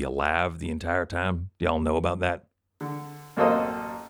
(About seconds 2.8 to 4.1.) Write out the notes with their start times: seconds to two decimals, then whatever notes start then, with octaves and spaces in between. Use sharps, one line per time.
2.81 D3
3.36 A1 F#2 A#3 A4 C5 D#5